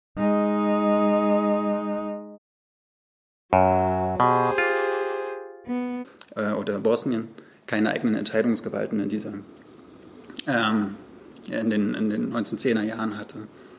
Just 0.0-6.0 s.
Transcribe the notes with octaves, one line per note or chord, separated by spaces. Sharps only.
G#3 D#4
F#2 F#3
B2 G4 G#4 C5
F4
B3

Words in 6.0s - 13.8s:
äh, oder Bosnien keine eigenen Entscheidungsgewalten in dieser ähm, in, den, in den 1910er Jahren hatte.